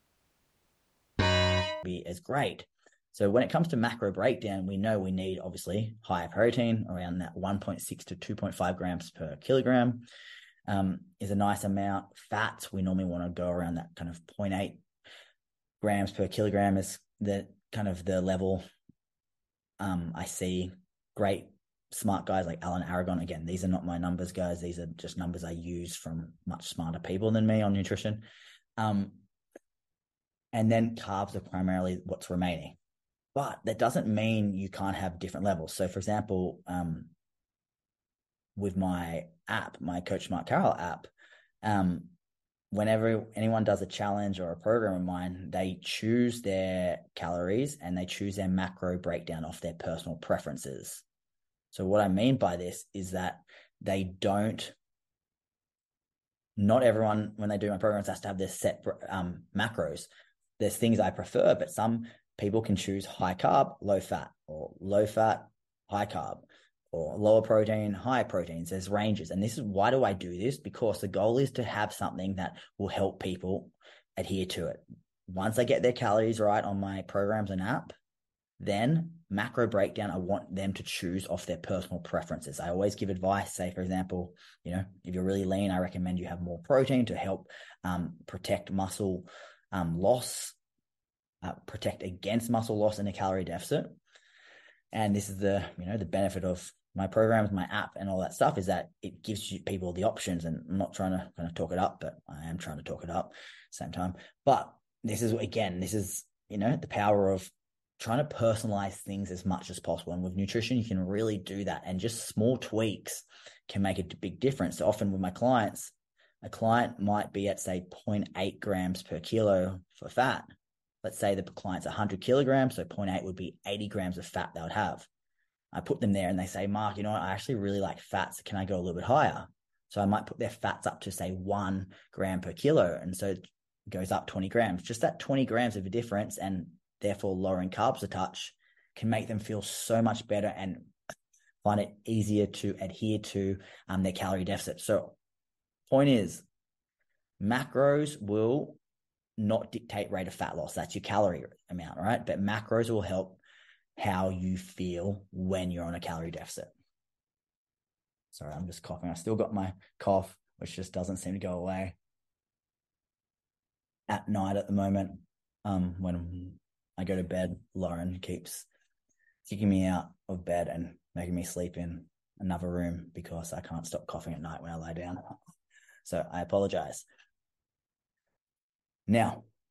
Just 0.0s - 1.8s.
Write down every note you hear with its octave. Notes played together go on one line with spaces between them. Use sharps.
F#2 D#4 B5